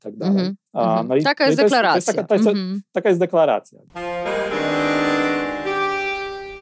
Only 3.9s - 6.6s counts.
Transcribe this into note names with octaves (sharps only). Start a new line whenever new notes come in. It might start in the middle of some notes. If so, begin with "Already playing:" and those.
F3
G3 G#3 A#3
D#3 G#3 B3 C4 D4 F#4
G4